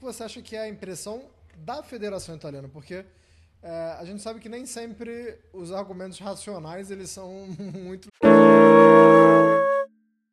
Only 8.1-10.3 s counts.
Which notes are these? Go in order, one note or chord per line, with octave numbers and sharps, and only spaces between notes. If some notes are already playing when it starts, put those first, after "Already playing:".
E3 A3 D4 A#4 C#5